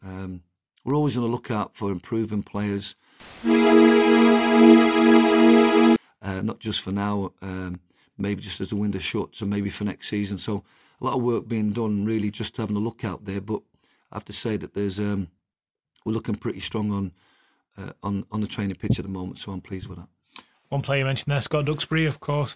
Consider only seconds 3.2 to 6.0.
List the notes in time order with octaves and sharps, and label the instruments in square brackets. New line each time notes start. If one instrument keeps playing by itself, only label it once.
[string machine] A#3 E4 G#4